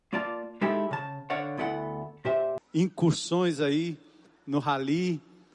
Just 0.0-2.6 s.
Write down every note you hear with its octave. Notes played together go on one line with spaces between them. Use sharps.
A#3 F4 D5 F5 A5
G#3 D#4 E4 G4 A4
C#3 A5
D3 C#5 D5 F5 F#5
D2 B3 E4 A4 F#5
A#2 G4 C5 E5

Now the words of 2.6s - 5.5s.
incursões aí no rally,